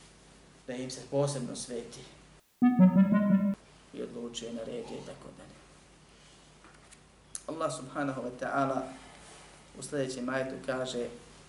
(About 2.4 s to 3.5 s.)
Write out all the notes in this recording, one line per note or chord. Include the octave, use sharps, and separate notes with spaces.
B3
F#3
G3
G#3
G3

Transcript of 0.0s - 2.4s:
da im se posebno sveti